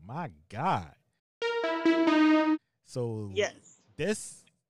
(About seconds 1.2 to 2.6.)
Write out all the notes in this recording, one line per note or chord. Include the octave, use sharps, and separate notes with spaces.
A#4
E4
E4
D#4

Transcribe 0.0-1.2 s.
My God.